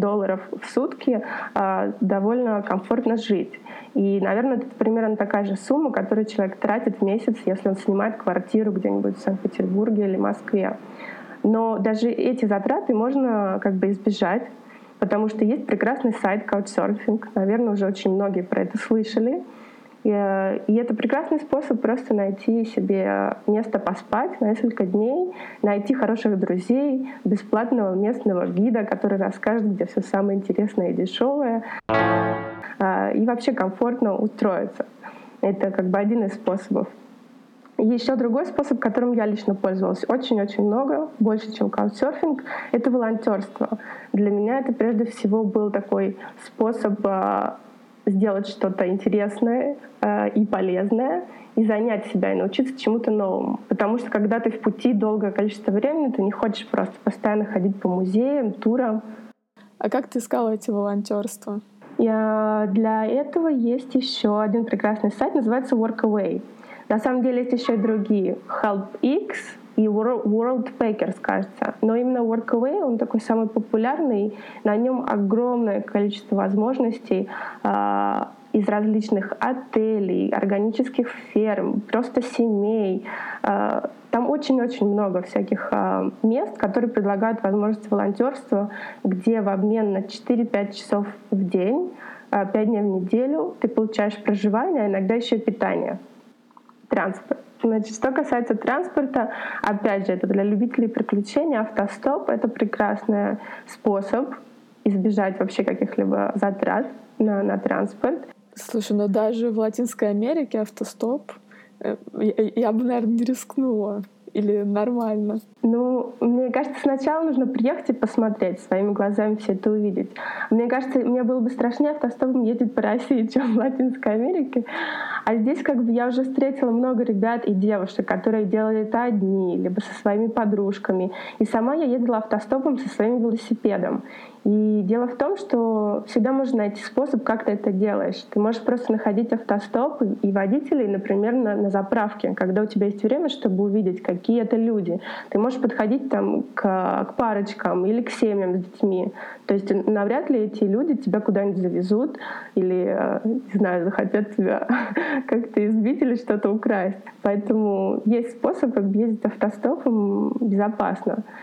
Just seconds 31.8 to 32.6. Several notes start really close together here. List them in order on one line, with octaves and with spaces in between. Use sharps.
A2 C#4 F3